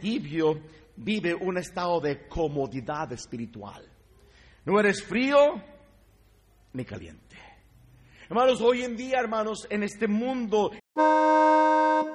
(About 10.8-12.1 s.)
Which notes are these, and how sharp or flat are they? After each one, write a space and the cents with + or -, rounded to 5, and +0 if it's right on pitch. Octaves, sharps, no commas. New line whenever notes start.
D#4 -5 C5 +0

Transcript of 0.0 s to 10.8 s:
tibio vive un estado de comodidad espiritual. No eres frío ni caliente. Hermanos, hoy en día, hermanos, en este mundo